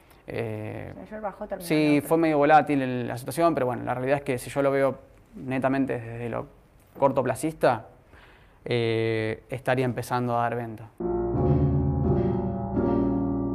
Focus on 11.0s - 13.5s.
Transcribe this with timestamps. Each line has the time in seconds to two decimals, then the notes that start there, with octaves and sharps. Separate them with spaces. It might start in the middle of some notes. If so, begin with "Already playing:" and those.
Already playing: A#1 A#2 F#3
11.34 E1 D2 C#3
12.03 B1 A#2 G3
12.73 A#1 A#2 G3 A#3 C#4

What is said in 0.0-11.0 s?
eh, Ayer bajó, terminó Sí, fue medio volátil el- la situación, pero bueno, la realidad es que si yo lo veo netamente desde lo cortoplacista, eh, estaría empezando a dar venta.